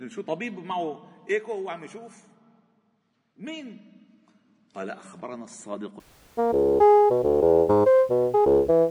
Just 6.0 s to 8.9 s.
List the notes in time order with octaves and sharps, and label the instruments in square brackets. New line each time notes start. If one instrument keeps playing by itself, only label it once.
[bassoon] A#3
C#2
G#4
B2
D2
E2
G#2
C5
B2
G#4
C#2
E3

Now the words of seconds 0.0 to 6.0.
شو طبيب معه إيكو هو عم يشوف. مين؟ قال أخبرنا الصادق